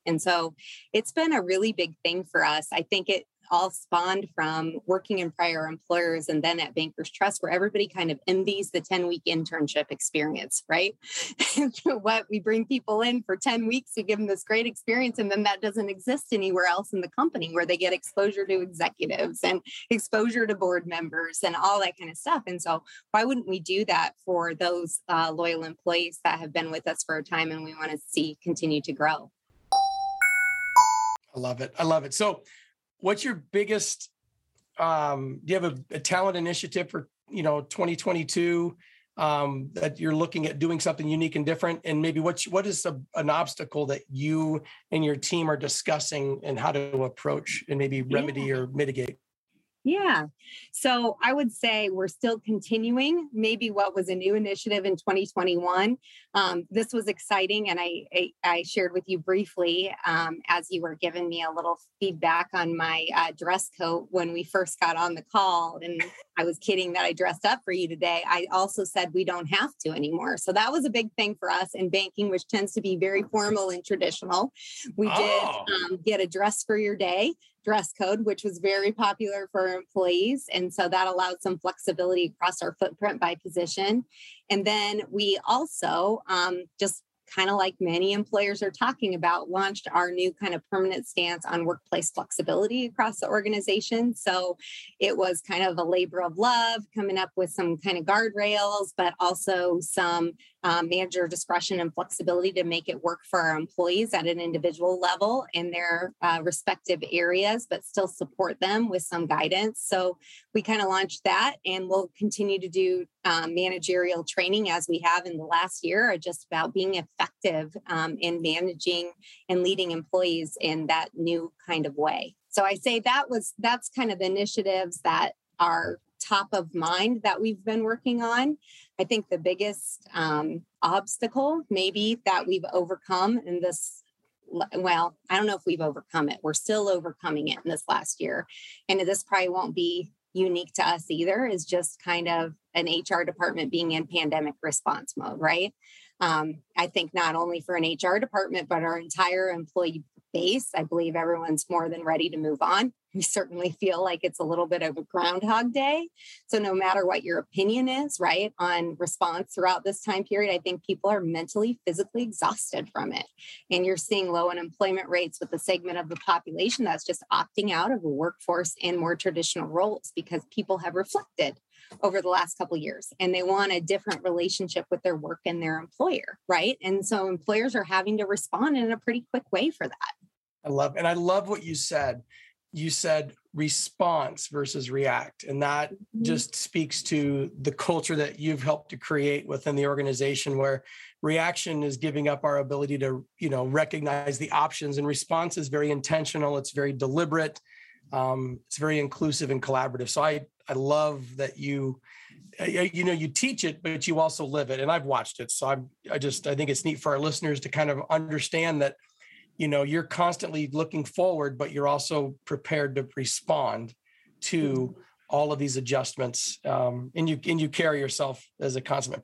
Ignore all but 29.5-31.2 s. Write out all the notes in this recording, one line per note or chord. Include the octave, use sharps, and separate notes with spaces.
G5
F#6 C#7
A5 B5